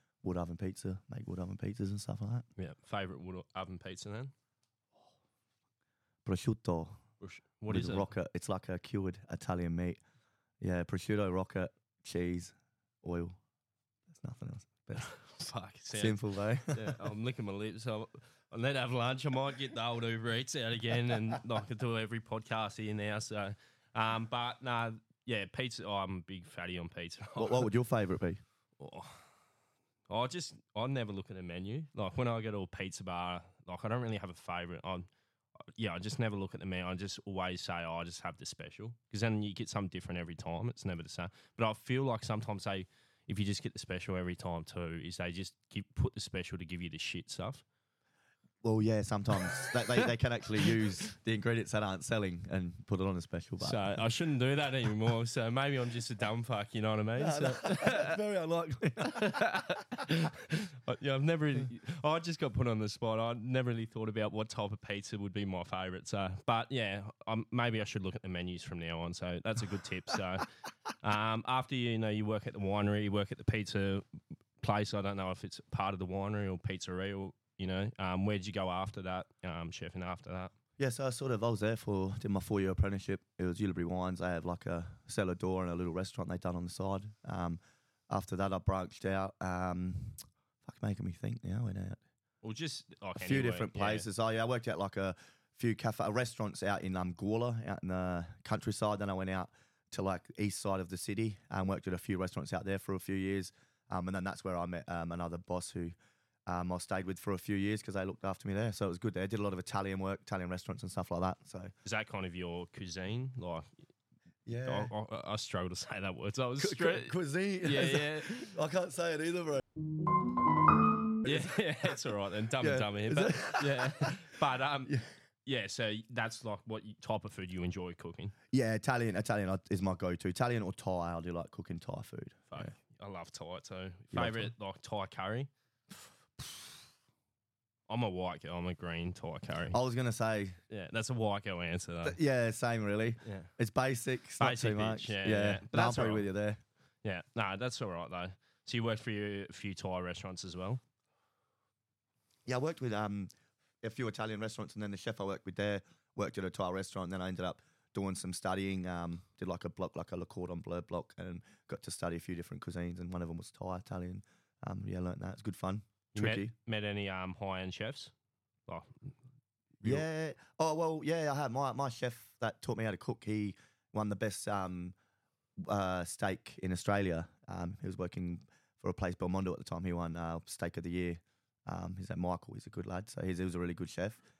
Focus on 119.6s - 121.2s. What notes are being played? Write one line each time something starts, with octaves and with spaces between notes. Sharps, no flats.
D#3
F#3
C6
B3
C6
D#3 B5
C6
A3 D#6
A3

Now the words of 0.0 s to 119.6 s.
wood oven pizza, make wood oven pizzas and stuff like that. yeah, favorite wood oven pizza then? Prosciutto. What is it? Rocket. It's like a cured Italian meat. Yeah, prosciutto, rocket, cheese, oil. There's nothing else. But Fuck. sound- simple though. yeah, I'm licking my lips. I'll, I'll need to have lunch. I might get the old Uber Eats out again and like I do every podcast here now. So, um, but no, yeah, pizza. Oh, I'm a big fatty on pizza. what, what would your favourite be? Oh, I just I never look at the menu. Like when I go to a pizza bar, like I don't really have a favorite. I, yeah, I just never look at the menu. I just always say, oh, I just have the special because then you get something different every time. It's never the same. But I feel like sometimes they, if you just get the special every time too, is they just give, put the special to give you the shit stuff. Well, yeah, sometimes they, they, they can actually use the ingredients that aren't selling and put it on a special. But So I shouldn't do that anymore. So maybe I'm just a dumb fuck. You know what I mean? So- that's very unlikely. I- yeah, I've never. Really, I just got put on the spot. I never really thought about what type of pizza would be my favourite. So, but yeah, um, maybe I should look at the menus from now on. So that's a good tip. So, um, after you, you know you work at the winery, you work at the pizza place. I don't know if it's part of the winery or pizzeria. Or, you know, um, where'd you go after that? Um, chefing after that. yeah, so I sort of I was there for did my four year apprenticeship. It was Uleybury Wines. They have like a cellar door and a little restaurant they done on the side. Um, after that, I branched out. Um, fuck, making me think now. I went out Or just like a few anywhere, different yeah. places. Oh yeah, I worked out like a few cafe restaurants out in um Gawler, out in the countryside. Then I went out to like east side of the city and worked at a few restaurants out there for a few years. Um, and then that's where I met um, another boss who um, I stayed with for a few years because they looked after me there. So it was good there. did a lot of Italian work, Italian restaurants and stuff like that. So Is that kind of your cuisine? Like, yeah. I, I, I struggle to say that word. So I was Cu- cu- cuisine. Yeah, yeah. I can't say it either, bro.